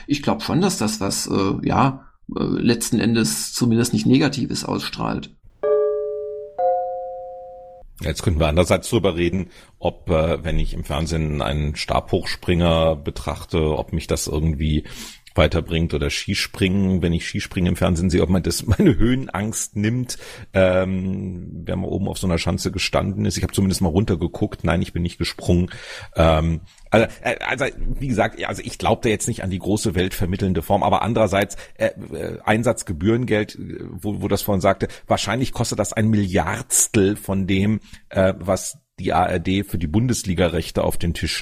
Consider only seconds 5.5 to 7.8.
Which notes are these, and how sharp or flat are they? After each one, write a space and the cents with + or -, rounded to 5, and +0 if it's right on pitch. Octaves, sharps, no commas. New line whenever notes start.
G#4 +30 D5 +0
C5 +0 F#5 -45